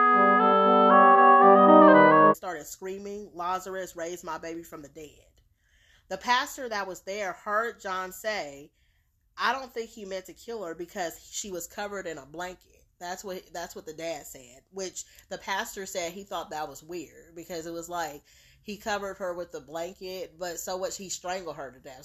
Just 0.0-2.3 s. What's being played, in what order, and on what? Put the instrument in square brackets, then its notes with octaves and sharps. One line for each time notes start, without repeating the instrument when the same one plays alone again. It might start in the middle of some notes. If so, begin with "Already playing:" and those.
Already playing: [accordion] B3 [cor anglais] G#4
[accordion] G3
[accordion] G3 [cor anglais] A4
[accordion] B3
[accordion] G4 [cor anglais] C#5
[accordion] B3 [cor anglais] C#5
[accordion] G3 [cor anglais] D5
[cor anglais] D#5
[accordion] D#4 [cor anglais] D#5
[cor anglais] D5
C5
[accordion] D#3 [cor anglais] B4
[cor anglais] C#5
[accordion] G#3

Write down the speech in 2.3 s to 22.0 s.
started screaming, Lazarus, raise my baby from the dead. The pastor that was there heard John say, I don't think he meant to kill her because she was covered in a blanket. That's what that's what the dad said, which the pastor said he thought that was weird because it was like he covered her with the blanket, but so what he strangled her to death.